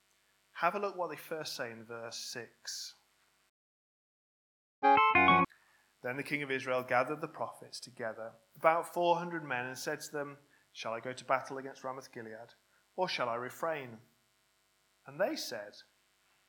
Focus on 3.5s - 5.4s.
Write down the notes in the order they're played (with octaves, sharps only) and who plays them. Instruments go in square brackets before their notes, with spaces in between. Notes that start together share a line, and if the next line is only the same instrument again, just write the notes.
[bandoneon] C#4 G#4 G5
[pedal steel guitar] A4 [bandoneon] C6
[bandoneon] F#2 F#5 [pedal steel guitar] F4
[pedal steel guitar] F3 C#4 C#6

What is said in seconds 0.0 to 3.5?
Have a look what they first say in verse 6.